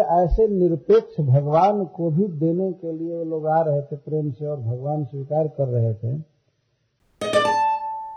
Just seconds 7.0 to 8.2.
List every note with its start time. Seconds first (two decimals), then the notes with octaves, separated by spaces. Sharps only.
7.21 D#5
7.33 D5
7.45 A5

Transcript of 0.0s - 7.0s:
ऐसे निरपेक्ष भगवान को भी देने के लिए वो लोग आ रहे थे प्रेम से और भगवान स्वीकार कर रहे थे।